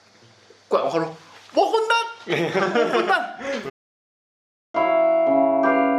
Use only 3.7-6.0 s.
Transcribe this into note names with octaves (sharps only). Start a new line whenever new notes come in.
F#3 E4 F#4 F5
C#3
G4 B4 F5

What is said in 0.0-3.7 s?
冠晓荷说：“我混蛋，我混蛋